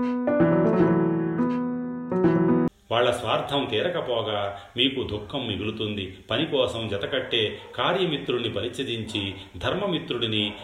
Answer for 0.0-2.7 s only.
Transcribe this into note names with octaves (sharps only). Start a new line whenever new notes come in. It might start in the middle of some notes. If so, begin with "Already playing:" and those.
Already playing: B3
D4
E3
F#3
A3
F#3
E3
F#3
B3
F#3
E3
F#3
B3